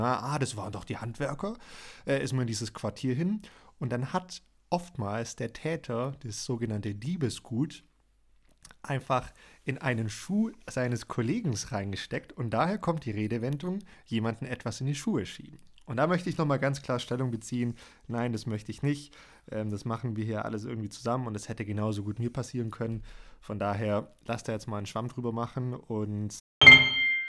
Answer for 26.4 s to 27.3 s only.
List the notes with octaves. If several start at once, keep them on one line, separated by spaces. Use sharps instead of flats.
G7
C7
G7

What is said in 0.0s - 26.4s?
nahe, ah, das waren doch die Handwerker, äh, ist man in dieses Quartier hin und dann hat oftmals der Täter das sogenannte Diebesgut einfach in einen Schuh seines Kollegen reingesteckt und daher kommt die Redewendung, jemanden etwas in die Schuhe schieben. Und da möchte ich nochmal ganz klar Stellung beziehen. Nein, das möchte ich nicht. Ähm, das machen wir hier alles irgendwie zusammen und es hätte genauso gut mir passieren können. Von daher, lasst da jetzt mal einen Schwamm drüber machen und.